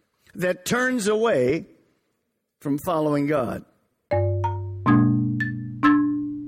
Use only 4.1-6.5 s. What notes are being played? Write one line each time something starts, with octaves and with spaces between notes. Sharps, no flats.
G2 D5
A#5
B2 G#3 A#3 D4 D#6 G#6
A6
D4 C6 E6 G#6 A6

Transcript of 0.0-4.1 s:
that turns away from following God.